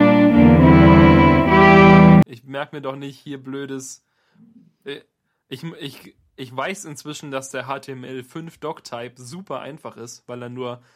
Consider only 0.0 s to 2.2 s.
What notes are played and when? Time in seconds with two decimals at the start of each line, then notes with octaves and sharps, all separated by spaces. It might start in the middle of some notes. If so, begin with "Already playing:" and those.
Already playing: A#2 G3 A#3 D4
0.33 E2 D3 G3 A#3 D4
0.62 C4 E4
1.49 E2 E3 G3 E4 G4